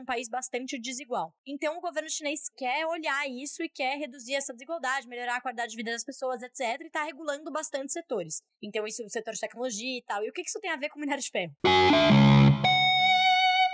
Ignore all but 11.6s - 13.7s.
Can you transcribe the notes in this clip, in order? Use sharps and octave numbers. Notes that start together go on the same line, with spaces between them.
F#4 G#5
D4 E5
C#3 G#3
F#5